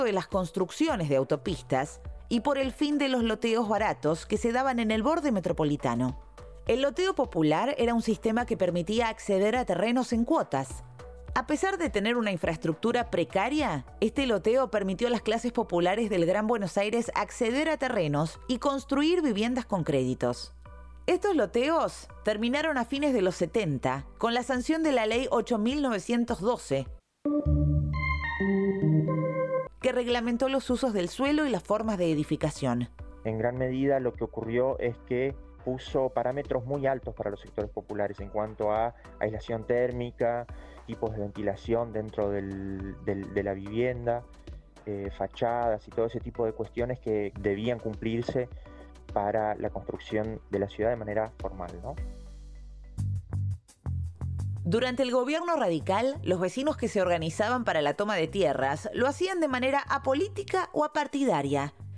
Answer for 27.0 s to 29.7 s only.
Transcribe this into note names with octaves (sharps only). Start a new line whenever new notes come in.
D4
D2
C6
A#5
G3
D#3
C5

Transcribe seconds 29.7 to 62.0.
que reglamentó los usos del suelo y las formas de edificación. En gran medida lo que ocurrió es que puso parámetros muy altos para los sectores populares en cuanto a aislación térmica, tipos de ventilación dentro de la vivienda, eh, fachadas y todo ese tipo de cuestiones que debían cumplirse para la construcción de la ciudad de manera formal. Durante el gobierno radical, los vecinos que se organizaban para la toma de tierras lo hacían de manera apolítica o apartidaria